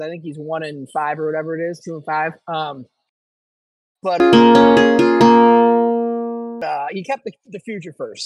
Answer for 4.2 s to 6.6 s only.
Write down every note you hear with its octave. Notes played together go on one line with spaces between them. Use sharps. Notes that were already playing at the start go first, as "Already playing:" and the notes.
Already playing: C#4 F4 G#4
A#3
C#4
G#4
F4
A#3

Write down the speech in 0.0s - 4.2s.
I think he's one and five or whatever it is, two and five. Um, but